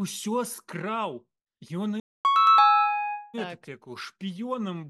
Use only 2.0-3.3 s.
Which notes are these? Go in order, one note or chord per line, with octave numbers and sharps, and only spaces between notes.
C#6
E6
E6
G#5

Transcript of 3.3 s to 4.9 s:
так. як шпіёнам